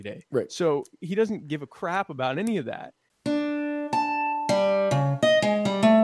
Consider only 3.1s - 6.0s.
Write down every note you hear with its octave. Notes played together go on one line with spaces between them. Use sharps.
D4
A5
G3
C#3
D#5
G#3
G3
A3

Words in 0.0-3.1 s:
day. Right. So he doesn't give a crap about any of that.